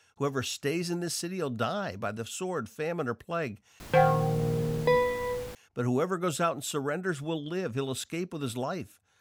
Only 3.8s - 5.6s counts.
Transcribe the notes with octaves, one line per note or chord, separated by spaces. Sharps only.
A#1 D#3 C5 F#5 G5
B4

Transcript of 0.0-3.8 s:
Whoever stays in this city will die by the sword, famine, or plague.